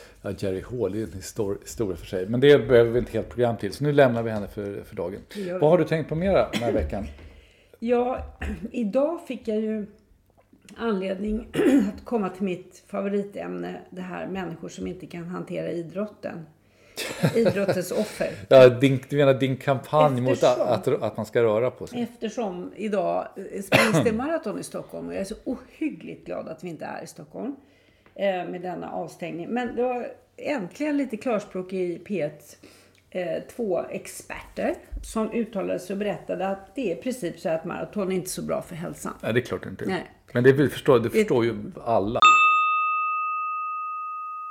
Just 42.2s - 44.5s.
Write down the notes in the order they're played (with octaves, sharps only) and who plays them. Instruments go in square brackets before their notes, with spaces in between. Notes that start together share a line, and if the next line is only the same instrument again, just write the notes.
[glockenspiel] D#6 E7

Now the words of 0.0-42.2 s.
Ja, Jerry Hall är en histor- historia för sig. Men det behöver vi inte helt program till. Så nu lämnar vi henne för, för dagen. Vad har du tänkt på mera den här veckan? Ja, idag fick jag ju anledning att komma till mitt favoritämne. Det här människor som inte kan hantera idrotten. Idrottens offer. Ja, din, du menar din kampanj mot Eftersom- att, att, att man ska röra på sig? Eftersom idag eh, sprängs det maraton i Stockholm och jag är så ohyggligt glad att vi inte är i Stockholm eh, med denna avstängning. Men det var äntligen lite klarspråk i P1 eh, två experter som uttalade sig och berättade att det är i princip så att maraton är inte så bra för hälsan. Nej, det är klart det inte. Nej. Men det förstår, det förstår ju alla.